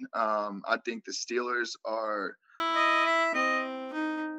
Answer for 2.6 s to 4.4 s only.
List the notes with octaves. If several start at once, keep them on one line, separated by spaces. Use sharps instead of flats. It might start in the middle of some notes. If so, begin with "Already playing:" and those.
Already playing: E4
D#5
E5
C4 D#5
D#4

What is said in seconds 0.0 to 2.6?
Um, I think the Steelers are